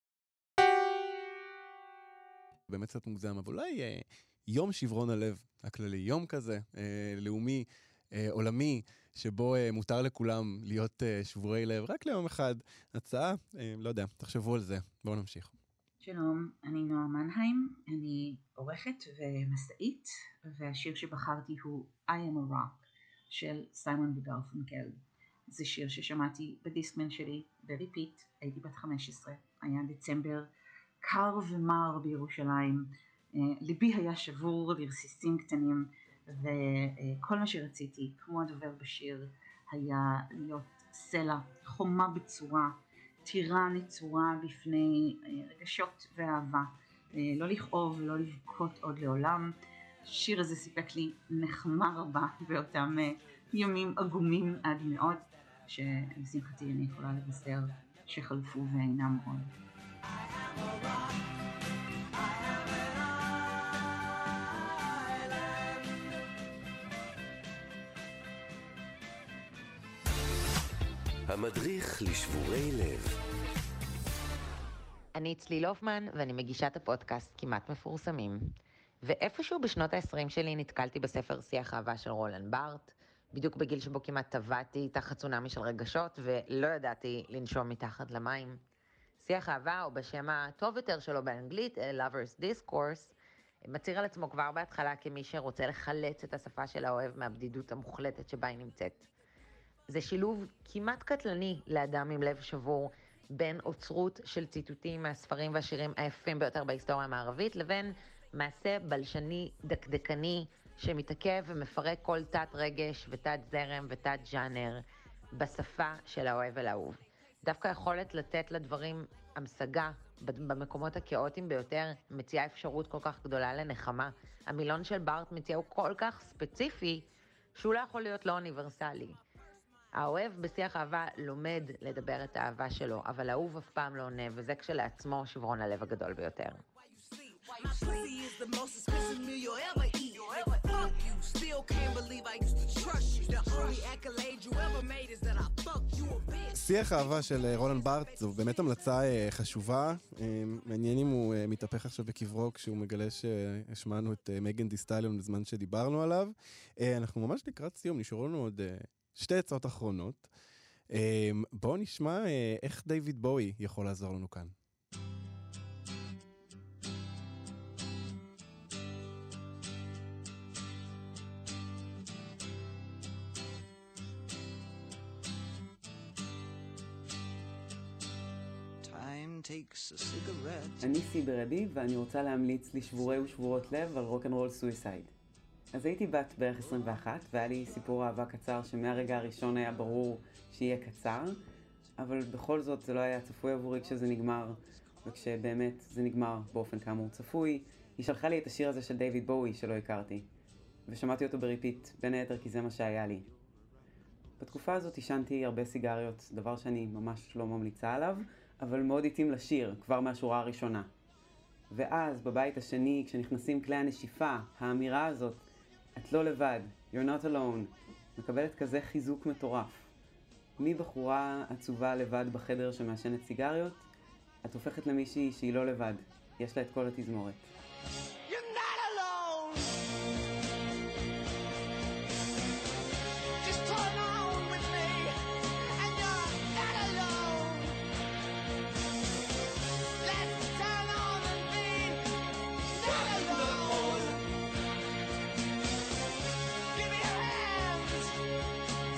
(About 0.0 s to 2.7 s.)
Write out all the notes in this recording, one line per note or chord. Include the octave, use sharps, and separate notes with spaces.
F#4 G4 F#5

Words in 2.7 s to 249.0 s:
באמת קצת מוגזם, אבל אולי יום שברון הלב הכללי, יום כזה, לאומי, עולמי, שבו מותר לכולם להיות שבורי לב, רק ליום אחד. הצעה, לא יודע, תחשבו על זה. בואו נמשיך. שלום, אני נועה מנהיים, אני עורכת ומסאית, והשיר שבחרתי הוא I am a rock של סיימון וגרפנקל. זה שיר ששמעתי בדיסקמן שלי ב-repeat, הייתי בת 15, היה דצמבר קר ומר בירושלים, אה, ליבי היה שבור לרסיסים קטנים, וכל מה שרציתי, כמו הדובר בשיר, היה להיות סלע, חומה בצורה, טירה נצורה בפני אה, רגשות ואהבה, אה, לא לכאוב ולא לבכות עוד לעולם. השיר הזה סיפק לי נחמה רבה באותם ימים עגומים עד מאוד, שלשמחתי אני יכולה לבשר שחלפו ואינם עוד. המדריך לשבורי לב. אני צליל הופמן, ואני מגישת הפודקאסט כמעט מפורסמים. ואיפשהו בשנות ה-20 שלי נתקלתי בספר שיח אהבה של רולן בארט, בדיוק בגיל שבו כמעט טבעתי תחת צונאמי של רגשות, ולא ידעתי לנשום מתחת למים. שיח אהבה, או בשם הטוב יותר שלו באנגלית, Lovers Discourse, מצהיר על עצמו כבר בהתחלה כמי שרוצה לחלץ את השפה של האוהב מהבדידות המוחלטת שבה היא נמצאת. זה שילוב כמעט קטלני לאדם עם לב שבור בין אוצרות של ציטוטים מהספרים והשירים היפים ביותר בהיסטוריה המערבית, לבין מעשה בלשני דקדקני שמתעכב ומפרק כל תת רגש ותת זרם ותת ז'אנר בשפה של האוהב אל האהוב. דווקא היכולת לתת לדברים המשגה במקומות הכאוטיים ביותר מציעה אפשרות כל כך גדולה לנחמה. המילון של בארט מציע הוא כל כך ספציפי, שהוא לא יכול להיות לא אוניברסלי. האוהב בשיח אהבה לומד לדבר את האהבה שלו, אבל האהוב אף פעם לא עונה, וזה כשלעצמו שברון הלב הגדול ביותר. My pussy is the most expensive meal you'll ever you, still can't believe I used to trust you. The only accolade you ever made is that I fucked you a bitch. שיח אהבה של אה, רולן בארט זו באמת המלצה אה, חשובה. אה, מעניין אם הוא מתהפך עכשיו בקברו כשהוא מגלה שהשמענו את מגן דיסטליון בזמן שדיברנו עליו. אנחנו ממש לקראת סיום, נשארו לנו עוד שתי עצות אחרונות. בואו נשמע איך דיוויד בואי יכול לעזור לנו כאן. אני סיבר אדי, ואני רוצה להמליץ לשבורי ושבורות לב על רוקנרול סויסייד. אז הייתי בת בערך 21, והיה לי סיפור אהבה קצר שמהרגע הראשון היה ברור שיהיה קצר, אבל בכל זאת זה לא היה צפוי עבורי כשזה נגמר, וכשבאמת זה נגמר באופן כאמור צפוי, היא שלחה לי את השיר הזה של דיוויד בואי שלא הכרתי, ושמעתי אותו ב-repeat, בין היתר כי זה מה שהיה לי. בתקופה הזאת עישנתי הרבה סיגריות, דבר שאני ממש לא ממליצה עליו, אבל מאוד התאים לשיר, כבר מהשורה הראשונה. ואז, בבית השני, כשנכנסים כלי הנשיפה, האמירה הזאת, את לא לבד, you're not alone, מקבלת כזה חיזוק מטורף. מבחורה עצובה לבד בחדר שמעשנת סיגריות, את הופכת למישהי שהיא לא לבד, יש לה את כל התזמורת.